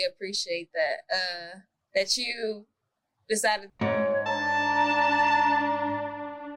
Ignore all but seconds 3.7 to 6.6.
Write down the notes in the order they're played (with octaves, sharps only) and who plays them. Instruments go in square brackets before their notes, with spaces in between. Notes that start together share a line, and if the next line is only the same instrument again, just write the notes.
[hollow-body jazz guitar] G#2 [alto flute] C#5
[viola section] D4 [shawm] A5 [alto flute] A#5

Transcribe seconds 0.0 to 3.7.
appreciate that, uh, that you decided